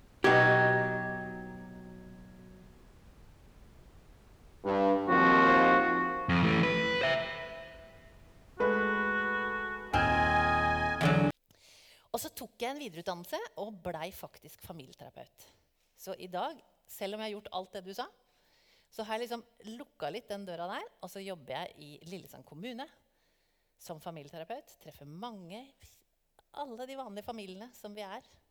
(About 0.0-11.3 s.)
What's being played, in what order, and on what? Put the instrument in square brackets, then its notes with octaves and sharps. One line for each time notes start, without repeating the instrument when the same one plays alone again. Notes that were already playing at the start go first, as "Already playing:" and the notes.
[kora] B2 F#4 F#5 [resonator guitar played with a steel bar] F#3 D#4 [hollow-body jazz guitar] G4 [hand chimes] G#6
[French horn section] G2
[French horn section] D#2 F3 C4 [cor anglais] F#4
[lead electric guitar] F2
E3 A3
B4
C5 E5
[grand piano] G#3 A3 B4 [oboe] F#4
[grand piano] D#1 F6 G6 [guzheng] C4 [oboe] D#5 [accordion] G#5
[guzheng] E2 D3 F#3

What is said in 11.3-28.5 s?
Og så tok jeg en videreutdannelse og blei faktisk familieterapeut. Så i dag, selv om jeg har gjort alt det du sa, så har jeg liksom lukka litt den døra der. Og så jobber jeg i Lillesand kommune som familieterapeut. Treffer mange, alle de vanlige familiene som vi er